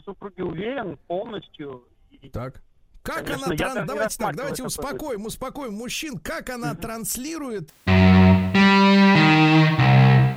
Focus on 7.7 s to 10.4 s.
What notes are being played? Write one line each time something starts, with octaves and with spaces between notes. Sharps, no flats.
F#2
G3
D#3
C2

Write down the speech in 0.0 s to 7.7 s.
супруге уверен полностью. Так. Как Конечно, она тран- Давайте так, давайте успокоим, успокоим мужчин. Как она транслирует